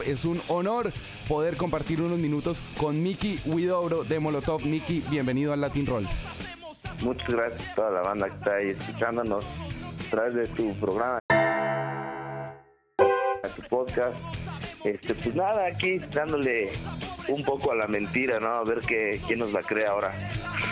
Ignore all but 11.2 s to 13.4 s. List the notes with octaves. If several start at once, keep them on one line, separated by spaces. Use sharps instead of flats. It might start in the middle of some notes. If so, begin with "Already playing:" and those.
C#2 E4 A6 A#6 C7
G4 B4 C5 G5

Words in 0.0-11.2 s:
Es un honor poder compartir unos minutos con Miki Widobro de Molotov. Miki, bienvenido al Latin Roll. Muchas gracias a toda la banda que está ahí escuchándonos a través de tu programa,